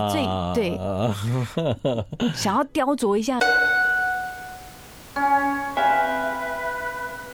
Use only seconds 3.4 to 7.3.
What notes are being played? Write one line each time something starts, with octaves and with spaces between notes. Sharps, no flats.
F#5
C#4
C4 G4 B4 E5 F5 G#5